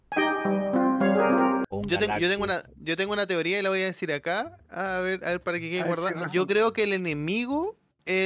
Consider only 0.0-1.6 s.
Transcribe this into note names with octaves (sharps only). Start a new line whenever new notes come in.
G#5
D#4 G4 D#5 G5
G3
C4 F4
G3 C#5 F5
G#4
G4 A#4
C4 F4
G4 A#4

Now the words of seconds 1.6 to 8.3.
yo tengo, yo, tengo Galactus. una, yo tengo una teoría y la voy a decir acá. A ver, a ver para que quede guardada. Yo creo que el enemigo es